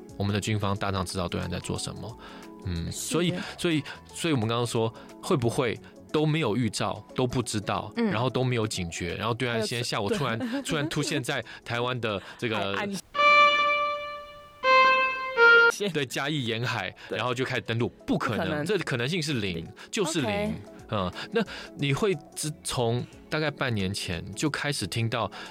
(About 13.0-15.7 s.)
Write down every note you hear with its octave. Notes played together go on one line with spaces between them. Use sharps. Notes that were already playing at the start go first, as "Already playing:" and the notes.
D5
C5
A#4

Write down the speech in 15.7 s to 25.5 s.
对嘉义沿海，然后就开始登陆，不可能，这可能性是零，就是零。嗯，那你会自从大概半年前就开始听到